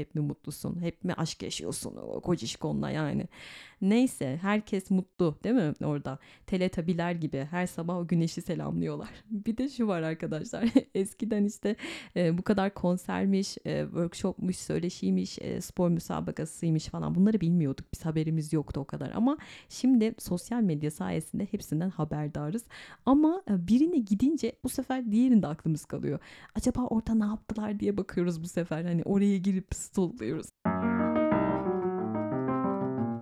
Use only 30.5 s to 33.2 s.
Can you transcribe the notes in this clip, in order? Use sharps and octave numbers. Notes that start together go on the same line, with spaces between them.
F#2
A#3
D#4
D#4
C2
G3
F#3
F#3
A2
D#4
C3
C4
G3
C3
A#2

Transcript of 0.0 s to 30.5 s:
Hep mi mutlusun? Hep mi aşk yaşıyorsun o kocişkonla yani? Neyse herkes mutlu değil mi orada? Teletabiler gibi her sabah o güneşi selamlıyorlar. Bir de şu var arkadaşlar. Eskiden işte e, bu kadar konsermiş, e, workshopmuş, söyleşiymiş, e, spor müsabakasıymış falan bunları bilmiyorduk. Biz haberimiz yoktu o kadar ama şimdi sosyal medya sayesinde hepsinden haberdarız. Ama e, birine gidince bu sefer diğerinde aklımız kalıyor. Acaba orada ne yaptılar diye bakıyoruz bu sefer. Hani oraya girip stalkluyoruz.